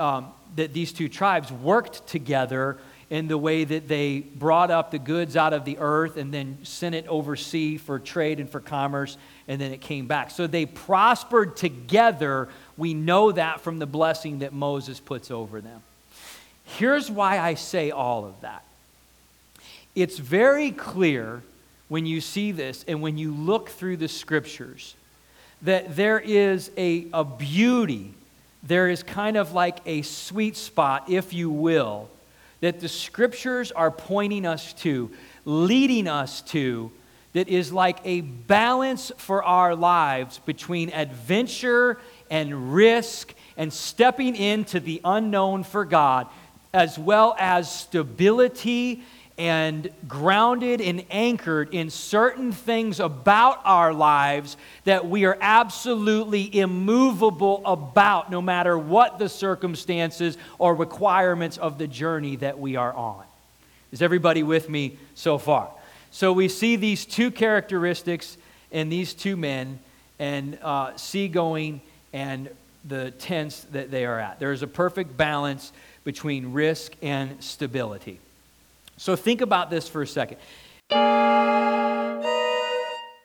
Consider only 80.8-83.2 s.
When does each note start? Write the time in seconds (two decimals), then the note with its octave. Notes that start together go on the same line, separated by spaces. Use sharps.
80.92 A#3 G#4 D5 G#5
82.23 B4 D#5 A#5